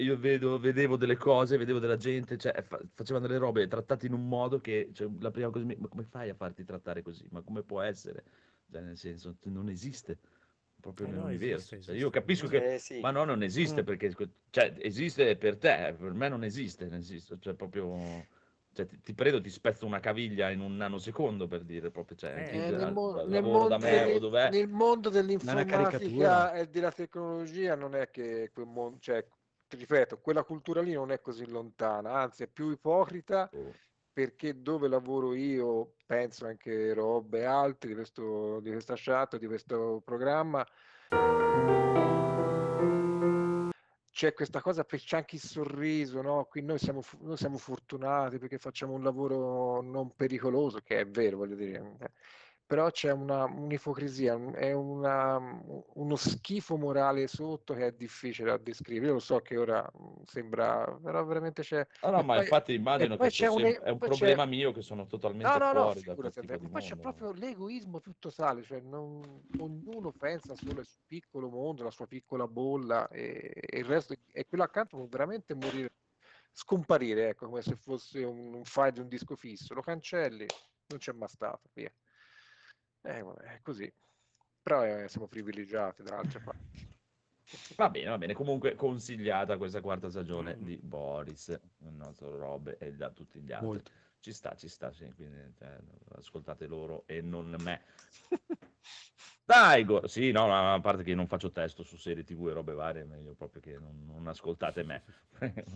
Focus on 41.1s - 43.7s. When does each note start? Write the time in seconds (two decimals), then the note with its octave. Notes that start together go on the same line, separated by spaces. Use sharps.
41.12 E2 A#4
41.40 A#4
41.54 C3
41.68 G4
41.95 E3 E4
42.38 E3
42.79 F3
43.21 F3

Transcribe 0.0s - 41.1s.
io vedo, vedevo delle cose, vedevo della gente, cioè, fa- facevano delle robe trattate in un modo che, cioè, la prima cosa, mi- ma come fai a farti trattare così? Ma come può essere? Cioè, nel senso, non esiste proprio Eh no, nell'universo. esiste, Cioè, io esiste. capisco che, Eh sì. ma no, non esiste Mm. perché, cioè, esiste per te, per me non esiste, nel senso, cioè, proprio, cioè, ti, ti prendo, ti spezzo una caviglia in un nanosecondo per dire, proprio, cioè, Eh, nel, mo- nel mondo me dov'è, nel mondo dell'informatica e della tecnologia non è che quel mondo, cioè, ti ripeto, quella cultura lì non è così lontana, anzi è più ipocrita Oh. perché dove lavoro io, penso anche Rob e altri di, questo, di questa chat, di questo programma,